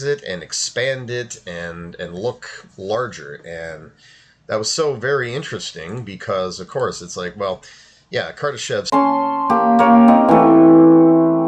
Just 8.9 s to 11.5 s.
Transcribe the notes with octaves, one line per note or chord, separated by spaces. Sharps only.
C#4 A5 C6
A#3 G4
A#3 C#5
C4 D#4
E3 A3